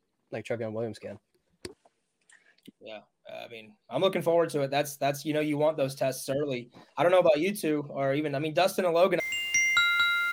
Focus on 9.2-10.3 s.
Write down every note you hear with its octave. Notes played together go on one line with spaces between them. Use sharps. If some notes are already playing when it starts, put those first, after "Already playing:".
Already playing: C7
F7
C7
F6
F6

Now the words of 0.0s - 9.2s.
like Trevion Williams can. Yeah, I mean, I'm looking forward to it. That's that's you know you want those tests early. I don't know about you two or even I mean Dustin and Logan.